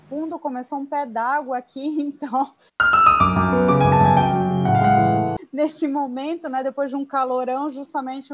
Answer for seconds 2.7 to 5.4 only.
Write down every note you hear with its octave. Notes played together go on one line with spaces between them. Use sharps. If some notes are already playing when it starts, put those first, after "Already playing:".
F6
E6
D#6
F#2 D6
F#2
B3
C#3 D6
F#2 G#5
A5
F#2 G#5
F#3 G5
F#3
C#3
A2 F#5
F5
G#3 F#5
E3
A3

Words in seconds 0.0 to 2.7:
fundo, começou um pé d'água aqui, então,